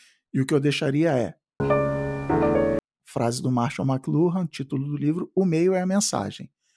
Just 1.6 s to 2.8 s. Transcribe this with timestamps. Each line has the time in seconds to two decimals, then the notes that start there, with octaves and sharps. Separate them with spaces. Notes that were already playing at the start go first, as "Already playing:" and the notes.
Already playing: C#2 C#3 G#3
1.70 D5
2.29 E2 D3 A3
2.42 D5
2.55 C#5